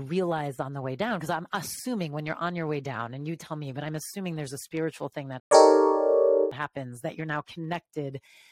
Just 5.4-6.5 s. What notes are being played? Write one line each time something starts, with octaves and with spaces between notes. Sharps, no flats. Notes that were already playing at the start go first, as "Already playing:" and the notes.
D#4 G4 A4 A#4 C#5 D5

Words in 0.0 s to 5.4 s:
realize on the way down because i'm assuming when you're on your way down and you tell me but i'm assuming there's a spiritual thing that